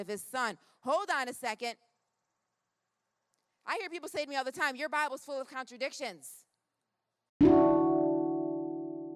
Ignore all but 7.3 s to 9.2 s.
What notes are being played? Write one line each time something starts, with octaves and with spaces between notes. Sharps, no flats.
D4 E4 F#4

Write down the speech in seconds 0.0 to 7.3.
of his son. Hold on a second. I hear people say to me all the time, Your Bible's full of contradictions.